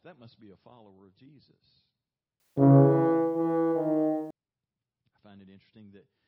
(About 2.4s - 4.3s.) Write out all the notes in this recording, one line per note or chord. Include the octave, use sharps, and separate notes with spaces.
C#3 E3
E3
D#3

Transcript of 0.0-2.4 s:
That must be a follower of Jesus.